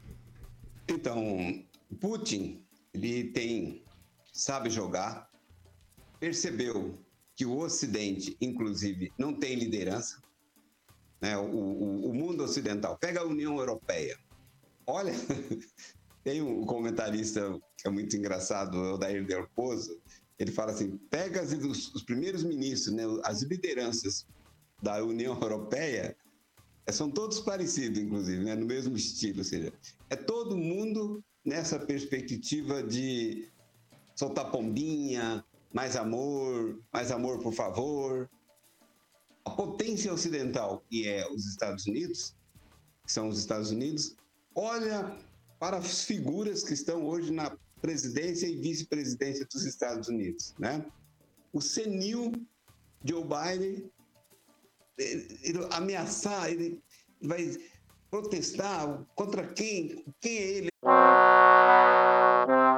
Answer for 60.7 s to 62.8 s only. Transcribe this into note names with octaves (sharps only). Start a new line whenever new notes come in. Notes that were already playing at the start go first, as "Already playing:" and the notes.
B2 F#3 C4
B3
C3 C4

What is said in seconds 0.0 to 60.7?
Então, Putin, ele tem, sabe jogar, percebeu que o Ocidente, inclusive, não tem liderança, né? o, o, o mundo ocidental. Pega a União Europeia. Olha, tem um comentarista que é muito engraçado, é o Dair Del Pozo, ele fala assim, pega as- os, os primeiros ministros, né? as lideranças da União Europeia, é, são todos parecidos, inclusive, né? no mesmo estilo. Ou seja, é todo mundo nessa perspectiva de soltar pombinha, mais amor, mais amor, por favor. A potência ocidental, que é os Estados Unidos, que são os Estados Unidos, olha para as figuras que estão hoje na presidência e vice-presidência dos Estados Unidos, né? O senil Joe Biden ele, ele ameaçar, ele vai protestar contra quem? Quem é ele?